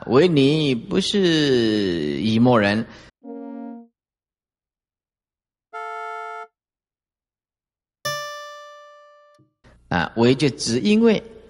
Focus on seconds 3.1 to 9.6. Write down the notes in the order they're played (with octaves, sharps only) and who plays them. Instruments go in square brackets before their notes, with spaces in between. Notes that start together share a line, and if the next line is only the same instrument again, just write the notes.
[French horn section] A#3 [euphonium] C#4
[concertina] A4 F5
[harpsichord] D5